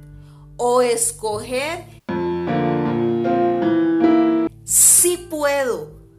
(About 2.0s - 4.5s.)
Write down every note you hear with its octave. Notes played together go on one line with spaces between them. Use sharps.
F2
D3 F3 A#3
A#2
F3 C4 F4
E3
A#3 E4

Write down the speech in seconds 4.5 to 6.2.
si puedo,